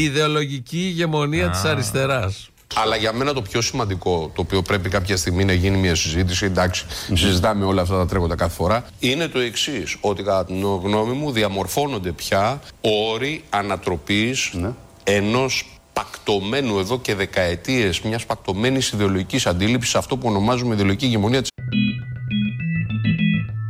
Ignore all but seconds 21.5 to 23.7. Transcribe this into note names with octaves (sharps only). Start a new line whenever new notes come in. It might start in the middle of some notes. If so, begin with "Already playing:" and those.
B2
B2 G#3 B3
B2
B2
B2
B2 G#3
B2
E3
A2
A2 A3
E3 G#3 B3
E3 G#3
A2
A2